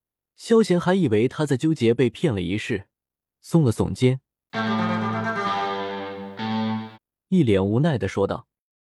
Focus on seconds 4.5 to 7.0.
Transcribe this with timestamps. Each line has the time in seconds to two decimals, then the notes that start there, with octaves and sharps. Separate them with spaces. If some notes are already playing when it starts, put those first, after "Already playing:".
4.54 A2 A3
4.67 G3
4.78 F3
4.89 F3
5.01 G3
5.13 A3
5.24 A3
5.36 G3
5.46 G2
6.39 A2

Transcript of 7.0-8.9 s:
一脸无奈的说道